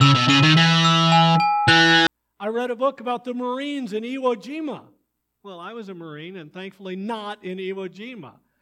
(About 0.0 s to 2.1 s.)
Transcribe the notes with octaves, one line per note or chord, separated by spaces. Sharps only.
C#3 E6
B2
C#3 D#7
D#3
E3 B6
E6
G#5
G#5
E3 F#6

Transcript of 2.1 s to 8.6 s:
I read a book about the Marines in Iwo Jima. Well, I was a Marine and thankfully not in Iwo Jima.